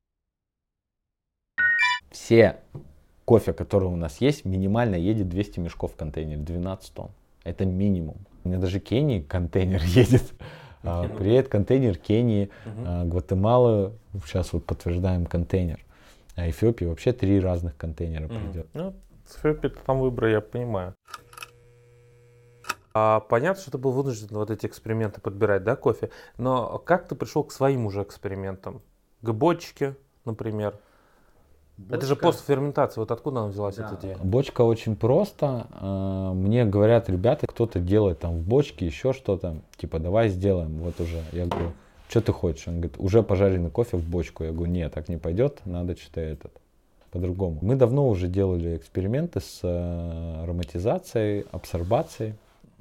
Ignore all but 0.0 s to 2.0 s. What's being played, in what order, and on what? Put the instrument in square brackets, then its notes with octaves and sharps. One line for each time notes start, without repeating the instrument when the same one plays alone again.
[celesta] F#6 A#6
[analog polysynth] B5 A6 D7